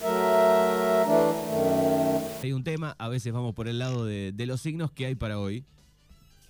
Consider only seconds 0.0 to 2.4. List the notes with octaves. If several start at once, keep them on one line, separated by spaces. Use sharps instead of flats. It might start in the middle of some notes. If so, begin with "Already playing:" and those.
F#3 A3 A#4 E5
E3 A3 D4
F#2 D#3 A3